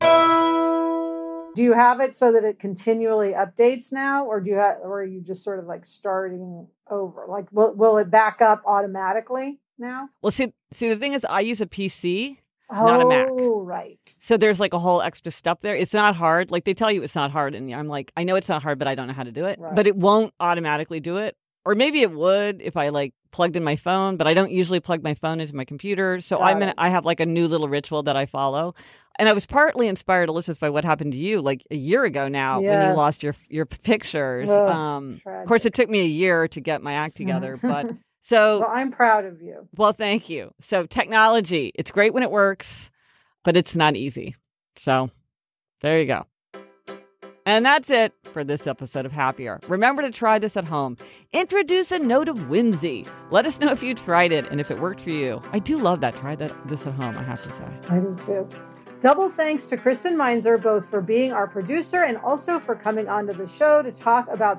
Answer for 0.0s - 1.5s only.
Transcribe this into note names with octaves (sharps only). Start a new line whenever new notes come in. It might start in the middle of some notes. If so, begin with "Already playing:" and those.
E4 B4 E5